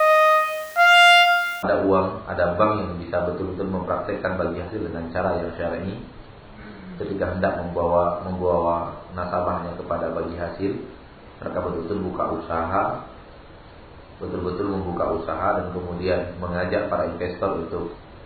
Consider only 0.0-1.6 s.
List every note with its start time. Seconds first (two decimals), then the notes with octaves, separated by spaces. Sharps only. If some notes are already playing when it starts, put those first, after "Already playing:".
Already playing: D#5
0.79 F5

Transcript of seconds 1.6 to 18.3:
ada uang, ada bank yang bisa betul-betul mempraktekkan bagi hasil dengan cara yang syar'i, ketika hendak membawa membawa nasabahnya kepada bagi hasil, mereka betul-betul buka usaha, betul-betul membuka usaha dan kemudian mengajak para investor untuk